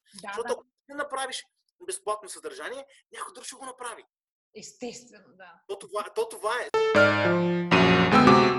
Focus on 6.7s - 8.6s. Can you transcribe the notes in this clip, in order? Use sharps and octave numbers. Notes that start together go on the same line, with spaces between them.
A4
G#2 D5 F6
F3
A#1 F#2 D#7
D2 G#3 B3 G5 E6
C3 G#3 C4 F#4 D6